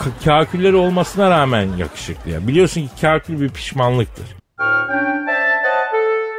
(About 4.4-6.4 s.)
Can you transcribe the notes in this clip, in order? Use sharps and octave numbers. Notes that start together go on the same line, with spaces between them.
D2 A2 G5 C#6 F6
C#4 D4 G5
C5 D5 E5 A5
C5 C#5 D#5 F#5 A5
A4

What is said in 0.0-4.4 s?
kakülleri olmasına rağmen yakışıklı ya. Biliyorsun ki kakül bir pişmanlıktır.